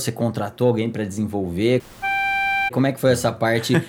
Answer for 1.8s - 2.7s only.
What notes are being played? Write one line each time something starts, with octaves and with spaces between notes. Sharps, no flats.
G5